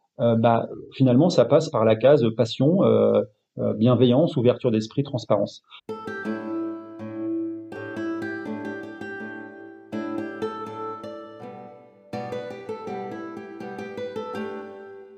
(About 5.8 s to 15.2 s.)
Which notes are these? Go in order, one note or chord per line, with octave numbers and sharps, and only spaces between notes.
A4
G4
A2 A3 D4 E4
A2 A3 D4
A2 A3 D4 G4
E4
G4
A2 A3 D4
G4
G4
G4
A2 A3 D4
A2 A3 D4 E4
G4
A4
A2 A3 D4 A4
D5
B2 G3 B3
B2 G3 B3 D5
B4
G4
A4
B2 G3 B3 G4
E4
G4
B2 G3 B3 G4
G4
B4
A4
D3 A3 D4 G4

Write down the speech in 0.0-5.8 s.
euh, bah, finalement, ça passe par la case passion, euh, euh bienveillance, ouverture d'esprit, transparence.